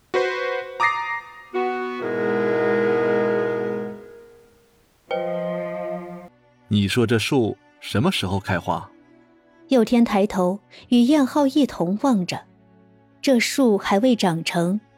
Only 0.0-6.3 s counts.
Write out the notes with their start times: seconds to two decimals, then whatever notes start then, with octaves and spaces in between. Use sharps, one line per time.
0.14 F#4 B4 C5
0.80 A#5 D6 D#6 A6 A#6 C7
1.54 B3 F#4
2.01 G#2 B2 G#3 B3 E4 A#4
5.11 F3 B4 C5 D#5 G5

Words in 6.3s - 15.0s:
你说这树什么时候开花？佑天抬头与燕浩一同望着，这树还未长成，